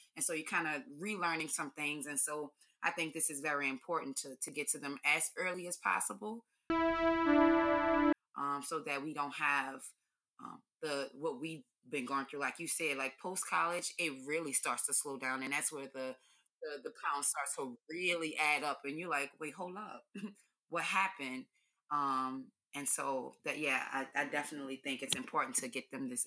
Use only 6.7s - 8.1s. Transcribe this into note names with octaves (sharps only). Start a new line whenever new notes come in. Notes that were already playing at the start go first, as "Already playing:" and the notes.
Already playing: E4
E4
D4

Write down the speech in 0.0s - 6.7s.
and so you're kind of relearning some things, and so I think this is very important to to get to them as early as possible,